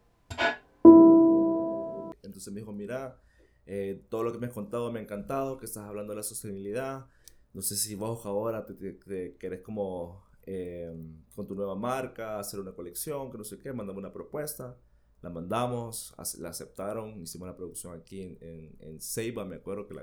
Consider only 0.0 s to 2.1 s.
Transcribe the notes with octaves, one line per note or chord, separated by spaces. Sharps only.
E4